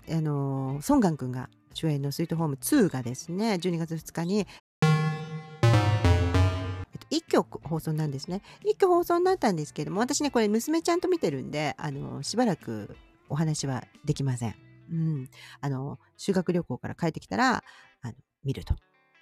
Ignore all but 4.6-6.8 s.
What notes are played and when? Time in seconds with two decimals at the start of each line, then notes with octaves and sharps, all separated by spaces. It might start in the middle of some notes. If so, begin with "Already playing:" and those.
4.82 D#3
5.63 A#2
5.73 G#2
6.05 F2
6.34 F#2